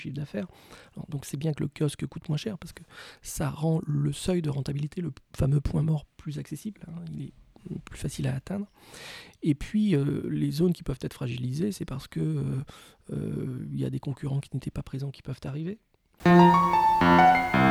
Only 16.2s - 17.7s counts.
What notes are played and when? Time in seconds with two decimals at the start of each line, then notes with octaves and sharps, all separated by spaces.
16.25 F3
16.39 A#5
16.54 C#6
16.73 A5
17.01 F2
17.19 F#5
17.35 C7
17.54 C2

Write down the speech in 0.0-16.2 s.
chiffre d'affaires. Donc c'est bien que le kiosque coûte moins cher parce que ça rend le seuil de rentabilité, le fameux point mort, plus accessible. Hein. il est plus facile à atteindre. Et puis euh, les zones qui peuvent être fragilisées, c'est parce que euh, euh, il y a des concurrents qui n'étaient pas présents qui peuvent arriver.